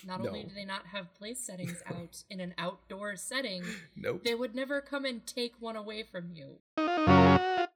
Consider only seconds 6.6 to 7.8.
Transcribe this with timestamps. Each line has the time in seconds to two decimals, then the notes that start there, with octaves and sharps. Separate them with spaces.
6.78 D#4
6.88 F4
6.97 D#4
7.07 F#2 C#3 F#3 C#4 F4
7.18 A#4
7.27 G#4
7.36 F#4
7.57 F4